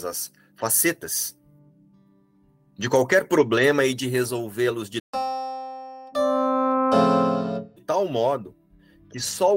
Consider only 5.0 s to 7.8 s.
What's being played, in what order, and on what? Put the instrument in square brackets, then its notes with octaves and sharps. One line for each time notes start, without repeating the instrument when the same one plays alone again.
[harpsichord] C4
[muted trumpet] C4 [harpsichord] D5
[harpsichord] A2 C#3 F3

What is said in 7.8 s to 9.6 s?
tal modo que só